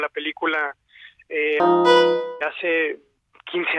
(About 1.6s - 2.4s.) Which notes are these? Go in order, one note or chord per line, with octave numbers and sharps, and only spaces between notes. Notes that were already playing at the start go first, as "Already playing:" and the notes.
Already playing: F3 G#3 D#4
B4